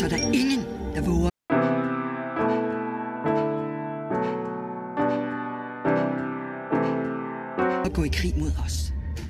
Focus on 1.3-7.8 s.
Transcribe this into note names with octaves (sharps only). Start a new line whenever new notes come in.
C3 E3 B3 E4
B2 A3 E4
D3 A3 E4
B2 F#3 A3
B2 G3 D4
C3 E3 G3 D4
C3 E3 A3
F#3 C4 F#4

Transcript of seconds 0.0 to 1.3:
er der ingen, der våger